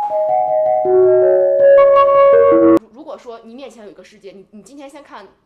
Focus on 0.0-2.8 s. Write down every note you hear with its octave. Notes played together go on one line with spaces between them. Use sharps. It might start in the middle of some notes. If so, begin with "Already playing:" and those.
Already playing: G#5
D#5
F#5
D#5
F#5
F#4
D#5
C#5
C#5
C#5
C#6
C#6
C#5
A#4
E4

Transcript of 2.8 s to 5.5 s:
如如果说你面前有一个世界，你你今天先看